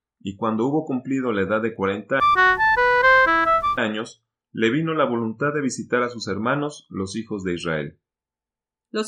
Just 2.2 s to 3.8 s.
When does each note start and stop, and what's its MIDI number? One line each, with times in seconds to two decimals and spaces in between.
2.21 2.34 86
2.36 2.52 66
2.59 2.74 81
2.77 3.02 71
3.03 3.24 72
3.27 3.44 64
3.46 3.57 76
3.63 3.72 86